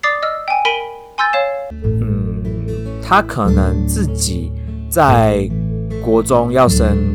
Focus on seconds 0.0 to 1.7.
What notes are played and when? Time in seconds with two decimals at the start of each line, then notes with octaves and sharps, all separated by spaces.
0.03 D5 D6 D#6 A6 C7
0.23 D#5 E6 F6
0.48 G5 G#5
0.65 A#4 B5 B6 D7 D#7 G7
1.18 G#5 C6 E6 G6 A6
1.33 C#5 F5 E7